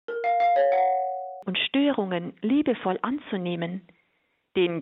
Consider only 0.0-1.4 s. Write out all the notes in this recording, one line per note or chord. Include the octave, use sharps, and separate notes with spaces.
A#4
F5
F5
C#5
F#5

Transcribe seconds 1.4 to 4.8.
und Störungen liebevoll anzunehmen, den